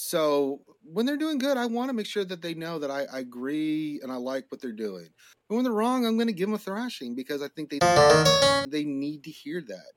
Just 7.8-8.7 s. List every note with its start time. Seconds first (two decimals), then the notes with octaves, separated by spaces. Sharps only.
7.81 F3
7.96 D3
8.10 D#3
8.26 C#5
8.42 C#4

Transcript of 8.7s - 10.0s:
they need to hear that.